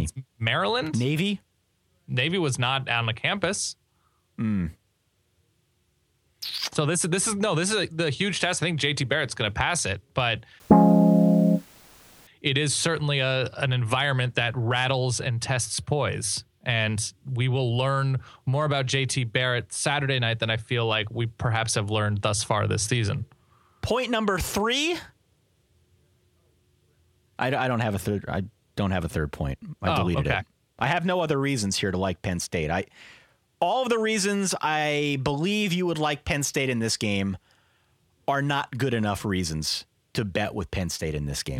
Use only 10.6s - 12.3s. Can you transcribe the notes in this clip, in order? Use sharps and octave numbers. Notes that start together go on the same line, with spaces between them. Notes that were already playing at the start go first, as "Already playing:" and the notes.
F3 G#3 C#4